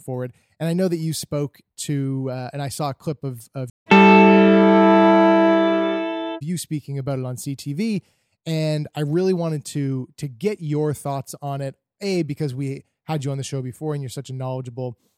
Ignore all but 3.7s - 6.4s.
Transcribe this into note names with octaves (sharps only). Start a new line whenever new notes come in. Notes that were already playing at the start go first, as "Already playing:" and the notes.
G3 E4 A4